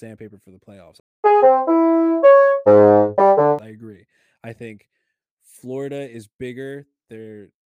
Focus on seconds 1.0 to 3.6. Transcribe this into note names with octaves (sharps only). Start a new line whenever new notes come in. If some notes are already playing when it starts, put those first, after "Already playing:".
G#4
C4
E4
C#5
G#2
G3
D3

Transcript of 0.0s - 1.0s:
sandpaper for the playoffs.